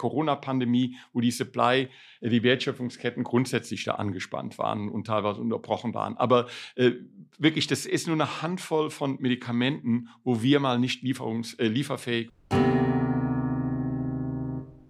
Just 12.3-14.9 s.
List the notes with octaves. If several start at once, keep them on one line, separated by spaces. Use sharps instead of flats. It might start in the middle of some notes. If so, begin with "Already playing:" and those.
D2 C3 D#3 A#3 B3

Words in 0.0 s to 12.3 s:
Corona-Pandemie, wo die Supply, äh, die Wertschöpfungsketten grundsätzlich da angespannt waren und teilweise unterbrochen waren. Aber äh, wirklich, das ist nur eine Handvoll von Medikamenten, wo wir mal nicht lieferungs, äh, lieferfähig